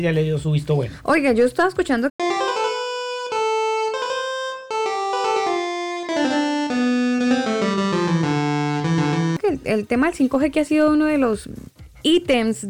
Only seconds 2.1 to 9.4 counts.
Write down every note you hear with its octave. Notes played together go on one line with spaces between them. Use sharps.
F4
G4
C5
B4
A4
B4
A4
C5
B4
C5
A4
G4
B4
A4
G4
F4
E4
D4
C4
D4
B3
B3
C4
A3
G3
G3
F3
E3
D3
E3
D3
E3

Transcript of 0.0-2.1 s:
ya le dio su visto bueno. Oiga, yo estaba escuchando